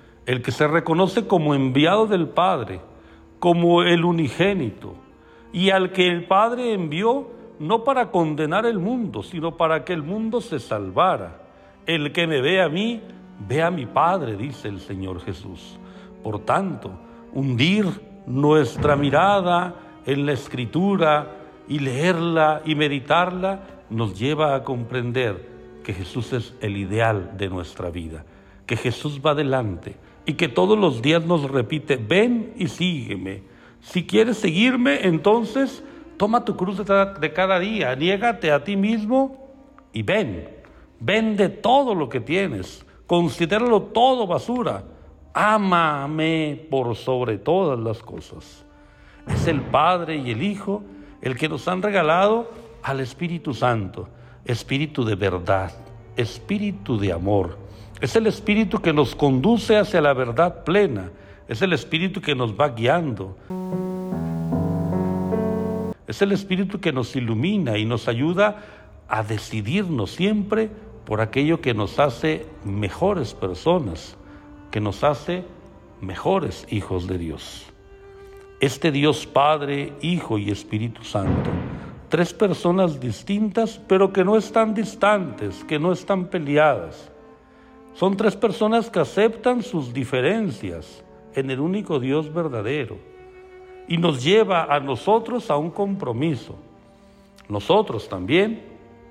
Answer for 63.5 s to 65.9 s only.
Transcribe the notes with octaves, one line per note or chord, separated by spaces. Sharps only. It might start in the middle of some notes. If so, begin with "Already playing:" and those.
Already playing: F#3
F#3
E2
F#1
F#3
A3